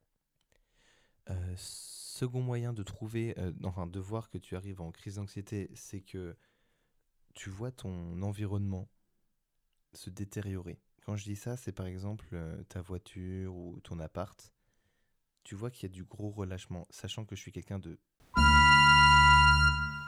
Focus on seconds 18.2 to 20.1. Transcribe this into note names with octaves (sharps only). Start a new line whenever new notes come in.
D2 B5 F6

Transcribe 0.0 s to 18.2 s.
Euh, second moyen de trouver, euh, enfin de voir que tu arrives en crise d'anxiété, c'est que tu vois ton environnement se détériorer. Quand je dis ça, c'est par exemple euh, ta voiture ou ton appart. Tu vois qu'il y a du gros relâchement, sachant que je suis quelqu'un de